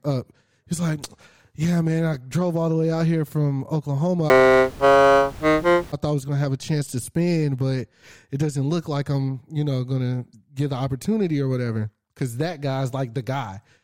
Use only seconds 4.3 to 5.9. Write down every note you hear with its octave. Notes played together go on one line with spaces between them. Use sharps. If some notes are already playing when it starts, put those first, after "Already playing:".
Already playing: C3
C#3
D#3
F3